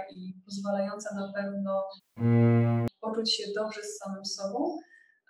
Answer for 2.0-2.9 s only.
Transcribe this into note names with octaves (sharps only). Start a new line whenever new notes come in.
A#2